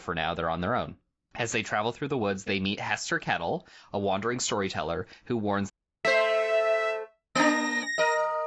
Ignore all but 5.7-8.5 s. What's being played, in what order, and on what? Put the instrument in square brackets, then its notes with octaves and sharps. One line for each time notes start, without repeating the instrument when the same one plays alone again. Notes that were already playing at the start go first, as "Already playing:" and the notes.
[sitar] A3 C5 [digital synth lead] E5
[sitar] A#3 D4 [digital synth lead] A#6
[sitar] A#4 D#5